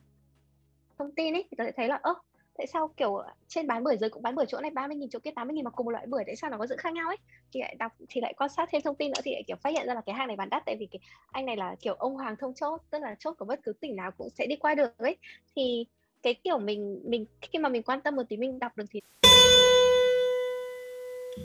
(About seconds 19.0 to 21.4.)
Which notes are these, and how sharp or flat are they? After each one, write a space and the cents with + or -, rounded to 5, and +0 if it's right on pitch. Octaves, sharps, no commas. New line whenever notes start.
B4 +20